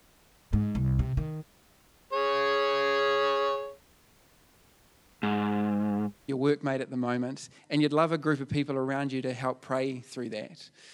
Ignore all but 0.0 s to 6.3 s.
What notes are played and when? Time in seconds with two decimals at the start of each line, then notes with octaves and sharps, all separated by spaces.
0.53 G#2
0.75 C2
0.99 C3
1.17 D#3
2.13 G#4 C#5
5.23 G#2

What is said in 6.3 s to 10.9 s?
your workmate at the moment, and you'd love a group of people around you to help pray through that.